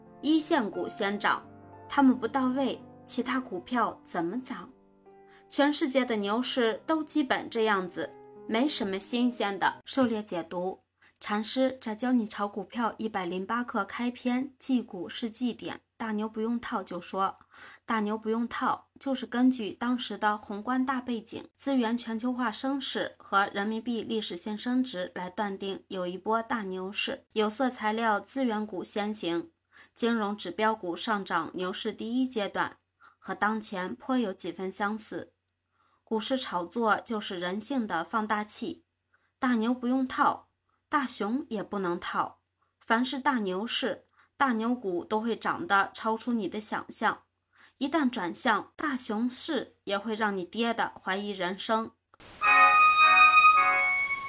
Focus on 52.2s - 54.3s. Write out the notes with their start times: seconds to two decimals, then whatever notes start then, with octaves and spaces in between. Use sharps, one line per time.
52.43 G#3 C#4 F#4 D#6
53.00 A#3 D#4 F#4
53.55 G#3 C#4 F#4 C#6